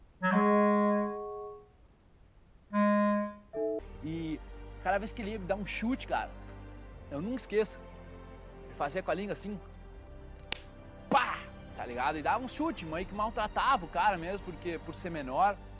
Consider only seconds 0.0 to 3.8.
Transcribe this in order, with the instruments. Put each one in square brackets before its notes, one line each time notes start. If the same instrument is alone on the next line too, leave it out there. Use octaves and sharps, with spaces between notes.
[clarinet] F#3
[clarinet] G#3 [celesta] G#4 D#5 F#5 C#6
[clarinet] G#3
[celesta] D#4 A4 E5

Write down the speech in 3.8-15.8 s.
E cada vez que ele ia me dar um chute, cara, eu nunca esqueço. Ele fazia com a língua assim! Tá ligado? E dava um chute, meio que maltratava o cara mesmo, porque por ser menor.